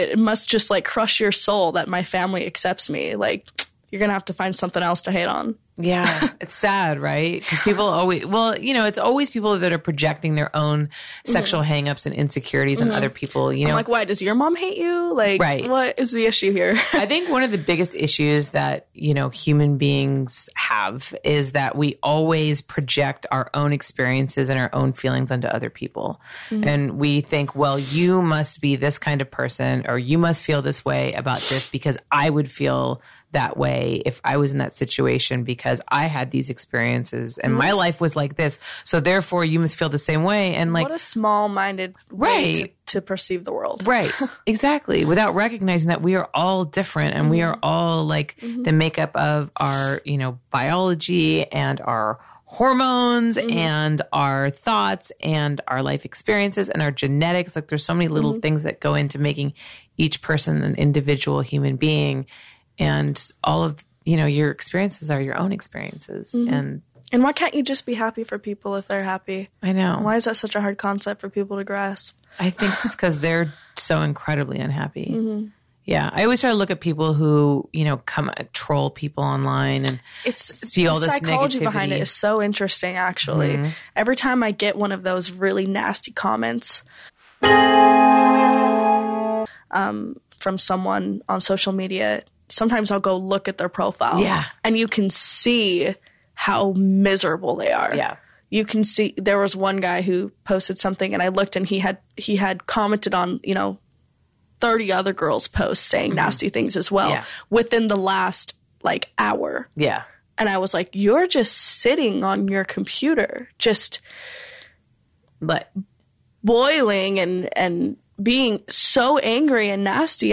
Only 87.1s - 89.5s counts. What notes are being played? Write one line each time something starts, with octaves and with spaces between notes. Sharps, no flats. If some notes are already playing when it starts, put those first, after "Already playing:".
A3 C4 G#4 G#5 A#6 F#7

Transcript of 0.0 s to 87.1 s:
It must just like crush your soul that my family accepts me. Like, you're gonna have to find something else to hate on. Yeah, it's sad, right? Because people always, well, you know, it's always people that are projecting their own sexual hangups and insecurities on other people. You know, Mm-hmm. I'm like, why does your mom hate you? Like, Right. what is the issue here? I think one of the biggest issues that, you know, human beings have is that we always project our own experiences and our own feelings onto other people. And we think, well, you must be this kind of person or you must feel this way about this because I would feel that way if I was in that situation because I had these experiences and my life was like this. So therefore you must feel the same way. And like, what a small-minded way Right. to, to perceive the world. Right. Exactly. Without recognizing that we are all different and we mm-hmm. are all like mm-hmm. the makeup of our, you know, biology and our hormones mm-hmm. and our thoughts and our life experiences and our genetics. Like there's so many little things that go into making each person an individual human being. And all of, you know, your experiences are your own experiences. Mm-hmm. And And why can't you just be happy for people if they're happy? I know. Why is that such a hard concept for people to grasp? I think it's because they're so incredibly unhappy. Mm-hmm. Yeah, I always try to look at people who you know come troll people online and It's all the this psychology behind it is so interesting. Actually, mm-hmm. every time I get one of those really nasty comments